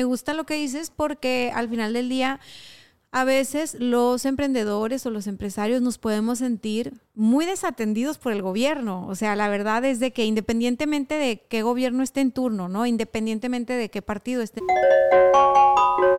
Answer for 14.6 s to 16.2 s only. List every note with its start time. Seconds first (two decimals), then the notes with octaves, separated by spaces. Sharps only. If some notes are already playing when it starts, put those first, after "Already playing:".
Already playing: F#4
14.69 F#5
14.76 D#5
14.83 C#5
14.90 D#5
15.11 F#4 C#5 F#5
15.34 G#5 C#6
15.55 G#5 C#6
15.77 B5 D#6
15.98 F#4 C#5